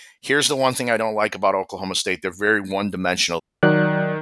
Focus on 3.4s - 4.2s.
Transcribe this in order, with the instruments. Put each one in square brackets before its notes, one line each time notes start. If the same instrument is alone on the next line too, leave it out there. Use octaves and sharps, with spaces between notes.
[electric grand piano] D#3 [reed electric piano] F#3 D5 F#6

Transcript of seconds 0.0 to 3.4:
Here's the one thing I don't like about Oklahoma State. They're very one dimensional.